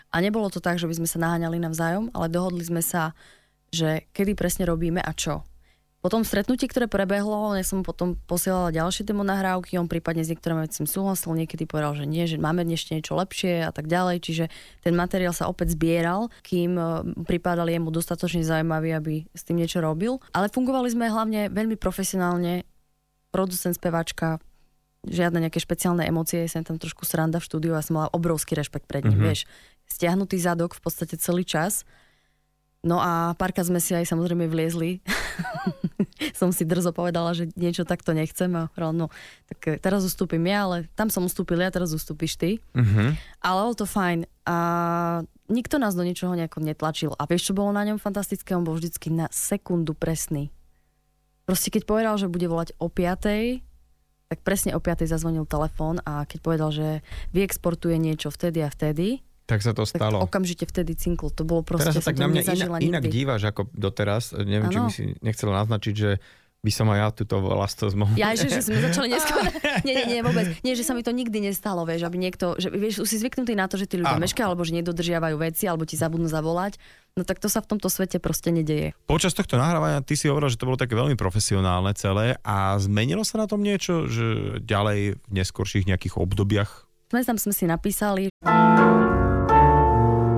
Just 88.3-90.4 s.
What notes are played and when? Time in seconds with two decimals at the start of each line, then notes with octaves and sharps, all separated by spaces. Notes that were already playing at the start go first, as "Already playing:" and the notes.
88.46 E3 A3 F4 E5 A5
88.77 F#2 F4 C#5
89.08 F#1 B1
89.49 C#2 D3 A4
89.89 A#2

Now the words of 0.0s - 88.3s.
a nebolo to tak, že by sme sa naháňali navzájom, ale dohodli sme sa, že kedy presne robíme a čo. Po tom stretnutí, ktoré prebehlo, ja som potom posielala ďalšie demo nahrávky, on prípadne s niektorými vecami súhlasil, niekedy povedal, že nie, že máme ešte niečo lepšie a tak ďalej, čiže ten materiál sa opäť zbieral, kým eh, pripadal jemu dostatočne zaujímavý, aby s tým niečo robil. Ale fungovali sme hlavne veľmi profesionálne, producent, spevačka, žiadne nejaké špeciálne emócie, som tam trošku sranda v štúdiu a som mala obrovský rešpekt pred ním, Mhm. vieš. Stiahnutý zadok v podstate celý čas. No a párkrát sme si aj samozrejme vliezli. som si drzo povedala, že niečo takto nechcem a hovorila, no tak eh, teraz ustúpim ja, ale tam som ustúpil ja, teraz ustúpiš ty. Uh-huh. Ale bolo to fajn a nikto nás do ničoho nejako netlačil. A vieš, čo bolo na ňom fantastické? On bol vždycky na sekundu presný. Proste keď povedal, že bude volať o 5, tak presne o 5 zazvonil telefón a keď povedal, že vyexportuje niečo vtedy a vtedy, Tak sa to tak stalo. okamžite vtedy cinkl. To bolo proste, Teraz sa tak to na mňa inak, inak díváš ako doteraz. Neviem, či Áno. by si nechcela naznačiť, že by som aj ja túto mohol. Ja, že, že sme začali neskôr. nie, nie, nie, vôbec. Nie, že sa mi to nikdy nestalo, vieš, aby niekto, že vieš, už si zvyknutý na to, že tí ľudia meškajú, alebo že nedodržiavajú veci, alebo ti zabudnú zavolať. No tak to sa v tomto svete proste nedeje. Počas tohto nahrávania ty si hovoril, že to bolo také veľmi profesionálne celé a zmenilo sa na tom niečo, že ďalej v neskôrších nejakých obdobiach sme tam sme si napísali,